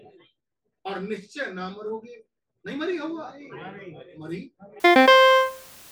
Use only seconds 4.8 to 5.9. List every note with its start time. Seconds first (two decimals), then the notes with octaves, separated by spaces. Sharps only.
4.84 F4
4.96 C4
5.07 C5